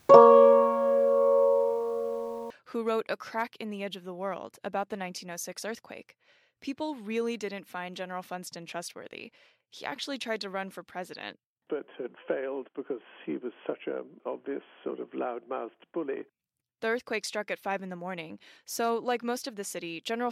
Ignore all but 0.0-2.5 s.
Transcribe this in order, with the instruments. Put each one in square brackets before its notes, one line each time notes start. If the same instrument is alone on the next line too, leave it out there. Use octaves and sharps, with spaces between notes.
[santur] A#3 C#5